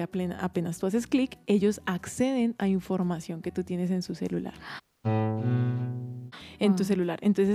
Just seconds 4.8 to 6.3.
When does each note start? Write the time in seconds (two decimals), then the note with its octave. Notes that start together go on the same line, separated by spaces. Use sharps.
5.05 A2
5.38 B2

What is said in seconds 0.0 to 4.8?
apenas tú haces clic, ellos acceden a información que tú tienes en su celular,